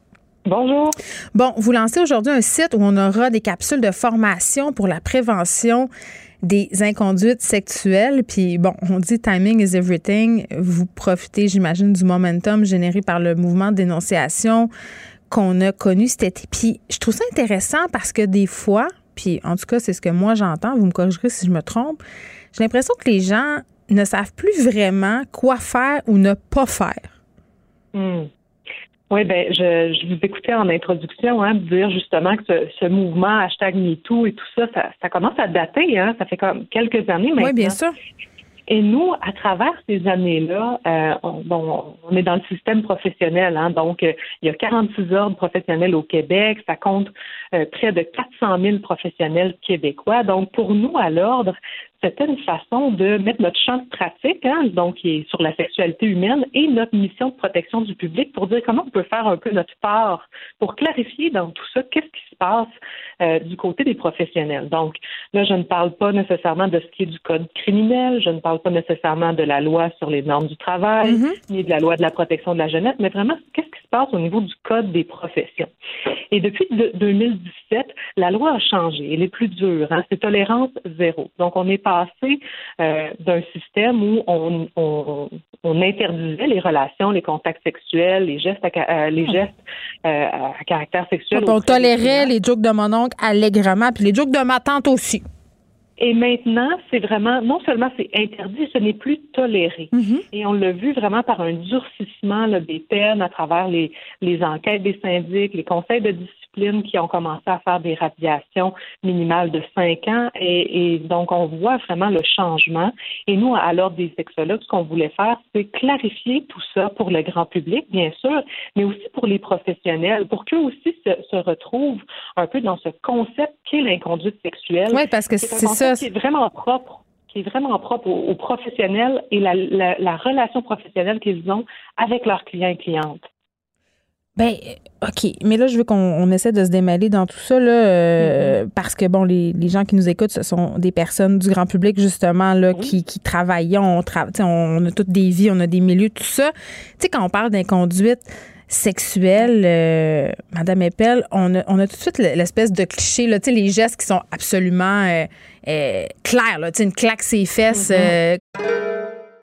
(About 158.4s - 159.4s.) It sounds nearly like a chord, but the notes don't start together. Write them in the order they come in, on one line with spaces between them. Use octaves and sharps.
G3 G#4 A3 A#4